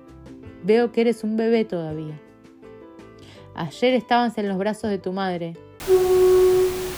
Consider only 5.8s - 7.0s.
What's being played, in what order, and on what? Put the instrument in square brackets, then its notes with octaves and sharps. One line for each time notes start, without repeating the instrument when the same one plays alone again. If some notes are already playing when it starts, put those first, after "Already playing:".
[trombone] F#4